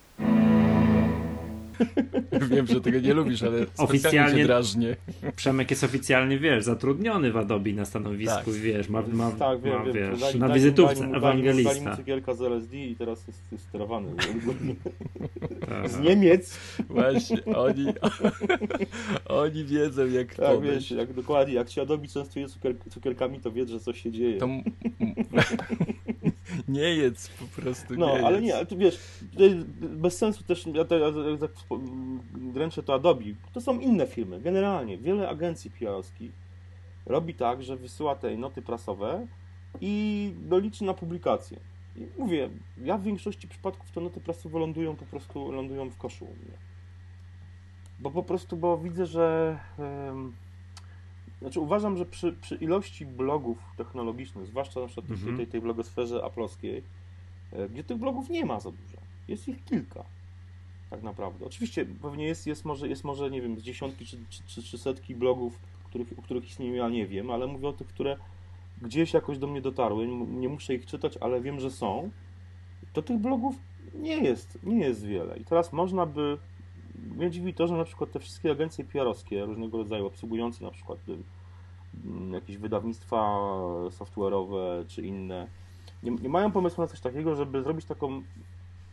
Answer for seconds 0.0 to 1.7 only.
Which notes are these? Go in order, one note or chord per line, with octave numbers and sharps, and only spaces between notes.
E2 A2 E3 A3 B3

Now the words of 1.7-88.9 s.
Wiem, że tego nie lubisz, ale Oficjalnie- cię drażnię. Przemek jest oficjalnie, wiesz, zatrudniony w Adobe na stanowisku, Tak. wiesz, ma, ma, tak, wiem, ma wiem. wiesz, Dali- na wizytówce dali mu- Dali mu ewangelista. cukierka z LSD i teraz jest, jest sterowany. Tak. Z Niemiec. Właśnie, oni, oni wiedzą jak Tak, podejść. wiesz, jak dokładnie, jak się Adobe częstuje cukier, cukierkami, to wiedz, że coś się dzieje. To nie jedz, po prostu No, nie ale jedz. nie, ale tu wiesz, tutaj bez sensu też, ja to, ja, ja, tak dręczę to Adobe, to są inne firmy, generalnie, wiele agencji PR-owskich robi tak, że wysyła te noty prasowe i doliczy na publikację. I mówię, ja w większości przypadków te noty prasowe lądują po prostu, lądują w koszu u mnie. Bo po prostu, bo widzę, że em, znaczy uważam, że przy, przy ilości blogów technologicznych, zwłaszcza na przykład Mhm. tej, tej blogosferze aplowskiej, e, gdzie tych blogów nie ma za dużo. Jest ich kilka. Tak naprawdę. Oczywiście pewnie jest, jest, może, jest może, nie wiem, z dziesiątki czy, czy, czy, czy setki blogów, których, o których istnieją, ja nie wiem, ale mówię o tych, które gdzieś jakoś do mnie dotarły. Nie muszę ich czytać, ale wiem, że są. To tych blogów nie jest, nie jest wiele. I teraz można by. Mnie dziwi to, że na przykład te wszystkie agencje PR-owskie, różnego rodzaju, obsługujące na przykład y, jakieś wydawnictwa software'owe czy inne, nie, nie mają pomysłu na coś takiego, żeby zrobić taką